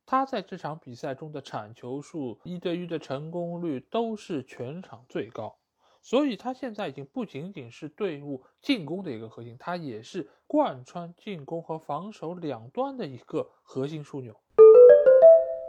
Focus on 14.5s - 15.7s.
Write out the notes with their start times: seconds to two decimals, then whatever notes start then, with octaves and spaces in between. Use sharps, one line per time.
14.59 A4
14.75 B4
14.89 D5
15.06 C5
15.22 E5